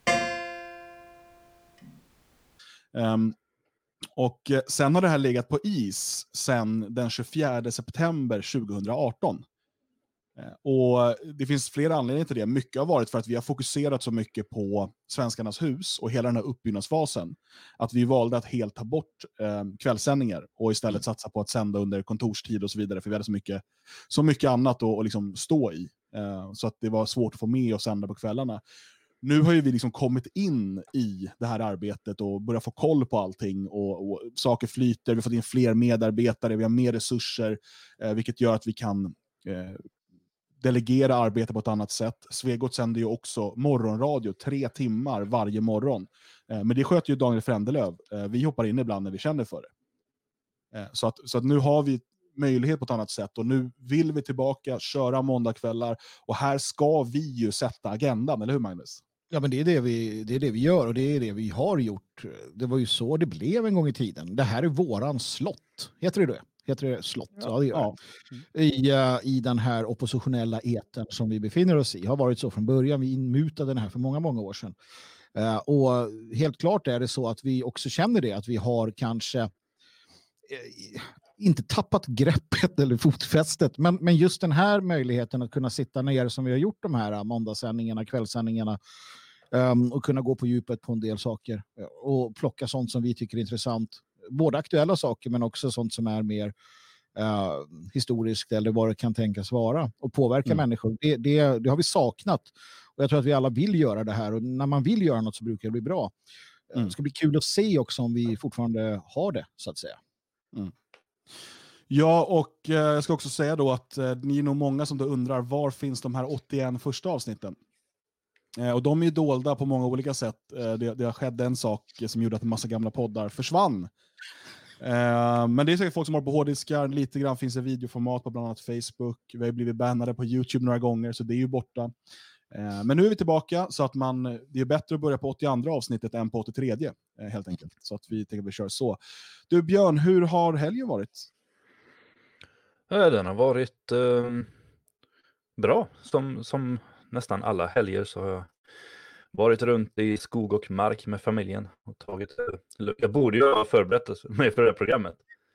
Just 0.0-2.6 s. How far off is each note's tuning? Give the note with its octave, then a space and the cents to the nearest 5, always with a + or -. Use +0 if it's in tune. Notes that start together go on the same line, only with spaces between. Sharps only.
F4 -20 C5 +0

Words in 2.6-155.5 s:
Um, och eh, sen har det här legat på is sen den 24 september 2018. Eh, och det finns flera anledningar till det. Mycket har varit för att vi har fokuserat så mycket på Svenskarnas hus och hela den här uppbyggnadsfasen. Att vi valde att helt ta bort eh, kvällssändningar och istället mm. satsa på att sända under kontorstid och så vidare. För vi hade så mycket, så mycket annat att, att liksom stå i. Eh, så att det var svårt att få med och sända på kvällarna nu har ju vi liksom kommit in i det här arbetet och börjat få koll på allting. Och, och saker flyter, vi har fått in fler medarbetare, vi har mer resurser, eh, vilket gör att vi kan eh, delegera arbete på ett annat sätt. Svegot sänder ju också morgonradio tre timmar varje morgon. Eh, men det sköter ju Daniel Frändelöv. Eh, vi hoppar in ibland när vi känner för det. Eh, så, att, så att nu har vi möjlighet på ett annat sätt och nu vill vi tillbaka, köra måndagkvällar och här ska vi ju sätta agendan, eller hur Magnus? Ja, men det är det, vi, det är det vi gör och det är det vi har gjort. Det var ju så det blev en gång i tiden. Det här är våran slott. Heter det det? Heter det slott? Ja, ja det gör ja. I, uh, I den här oppositionella eten som vi befinner oss i. har varit så från början. Vi inmutade den här för många, många år sedan. Uh, och helt klart är det så att vi också känner det, att vi har kanske uh, inte tappat greppet eller fotfästet, men, men just den här möjligheten att kunna sitta ner som vi har gjort de här måndagssändningarna, kvällssändningarna um, och kunna gå på djupet på en del saker och plocka sånt som vi tycker är intressant. Både aktuella saker men också sånt som är mer uh, historiskt eller vad det kan tänkas vara och påverka mm. människor. Det, det, det, har vi saknat och jag tror att vi alla vill göra det här och när man vill göra något så brukar det bli bra. Mm. Det ska bli kul att se också om vi fortfarande har det så att säga. Mm. Ja, och eh, jag ska också säga då att eh, ni är nog många som då undrar var finns de här 81 första avsnitten? Eh, och de är dolda på många olika sätt. Eh, det, det har skett en sak som gjorde att en massa gamla poddar försvann. Eh, men det är säkert folk som har på hårddiskar, lite grann finns det videoformat på bland annat Facebook. Vi har blivit bannade på YouTube några gånger, så det är ju borta. Eh, men nu är vi tillbaka, så att man, det är bättre att börja på 82 avsnittet än på 83, helt enkelt. Så att vi tänker att vi kör så. Du Björn, hur har helgen varit? Den har varit eh, bra. Som, som nästan alla helger så har jag varit runt i skog och mark med familjen. och tagit. Eh, jag borde ju ha förberett mig för det här programmet.